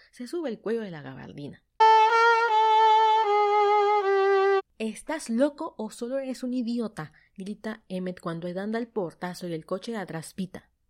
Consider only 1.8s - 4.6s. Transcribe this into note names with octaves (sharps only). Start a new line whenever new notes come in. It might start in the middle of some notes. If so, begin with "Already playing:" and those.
Already playing: A4
A#4
A4
G#4
G4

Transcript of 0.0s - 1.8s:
Se sube el cuello de la gabardina.